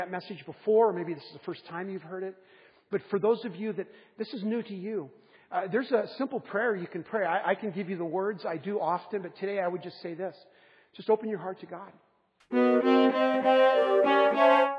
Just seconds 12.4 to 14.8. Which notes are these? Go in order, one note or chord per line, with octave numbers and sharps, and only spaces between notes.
B3 F#4 A#4 D#5
C4 F#4 A#4 D#5
C4 C5 D#5 G5
C4 C5 D#5 G5
G4 A#4 D5
C#4 G4 A#4 D5
C#4 C5 E5 A5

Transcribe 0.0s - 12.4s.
that message before, or maybe this is the first time you've heard it. But for those of you that this is new to you, uh, there's a simple prayer you can pray. I, I can give you the words. I do often, but today I would just say this. Just open your heart to God.